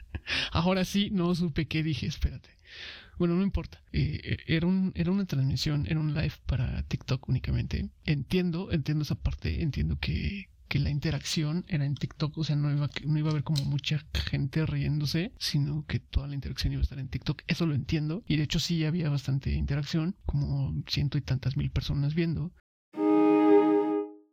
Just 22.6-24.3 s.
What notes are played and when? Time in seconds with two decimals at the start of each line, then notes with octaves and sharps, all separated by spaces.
22.97 D#4 G#4